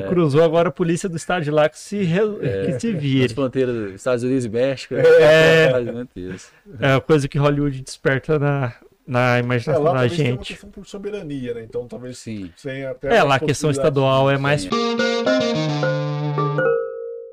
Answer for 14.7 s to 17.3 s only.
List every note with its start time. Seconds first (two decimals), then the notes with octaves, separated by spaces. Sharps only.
14.72 A#3 G#4
14.99 A#3 C5
15.26 C4 C5 D#5
15.40 A#3
15.55 D#3
15.69 D3
15.83 C5
16.38 G#4
16.58 C5
16.65 A#4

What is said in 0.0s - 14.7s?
cruzou agora a polícia do estado de lá que se, re... é. que se vire. As fronteiras dos Estados Unidos e México. É, é, é a coisa que Hollywood desperta na, na imaginação é, lá, da gente. Tem uma questão por soberania, né? Então talvez sim. sem até É, lá a questão estadual é mais sim, é.